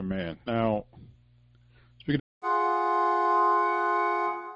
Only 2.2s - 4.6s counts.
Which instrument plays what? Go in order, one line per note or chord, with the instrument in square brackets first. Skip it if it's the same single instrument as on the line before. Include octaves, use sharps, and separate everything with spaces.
[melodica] F4 G#4 F#5